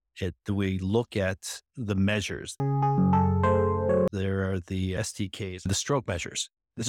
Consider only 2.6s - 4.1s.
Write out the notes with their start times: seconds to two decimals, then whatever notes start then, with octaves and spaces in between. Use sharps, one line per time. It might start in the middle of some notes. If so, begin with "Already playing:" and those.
Already playing: C#3 G#4
2.82 G#4
2.98 F#2
3.13 A4
3.43 A3 C5
3.89 F#3 C#5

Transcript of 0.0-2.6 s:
It, we look at the measures.